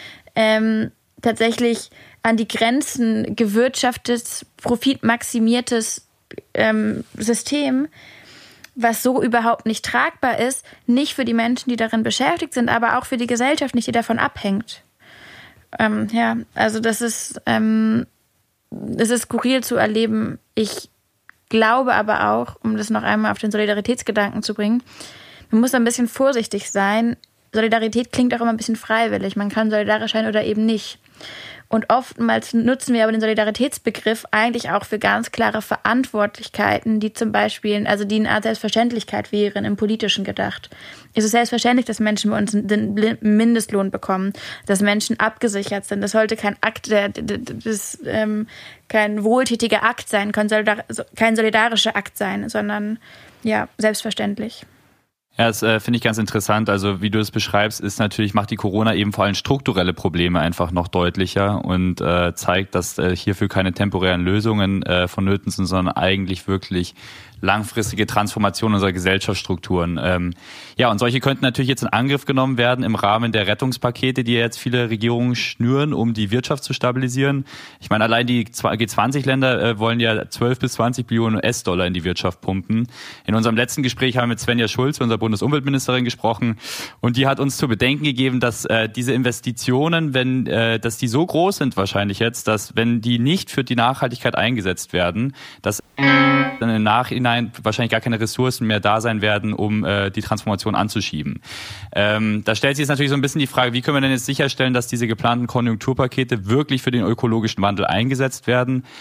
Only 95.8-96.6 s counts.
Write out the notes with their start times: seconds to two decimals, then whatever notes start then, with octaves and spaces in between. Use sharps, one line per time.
95.99 C#3
96.03 C#4
96.07 C4